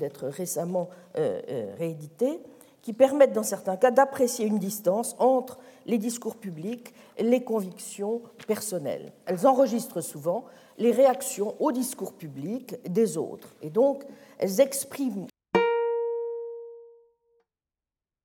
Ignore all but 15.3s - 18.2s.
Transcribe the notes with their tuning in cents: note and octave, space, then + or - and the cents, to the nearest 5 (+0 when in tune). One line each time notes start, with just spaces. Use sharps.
A#4 +5